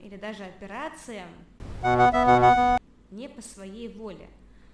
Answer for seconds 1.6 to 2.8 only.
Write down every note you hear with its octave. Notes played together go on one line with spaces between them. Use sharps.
B2 F#5
B3 F#5
B3 E5
B2 F#5
B3 F#5
B3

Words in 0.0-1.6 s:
или даже операциям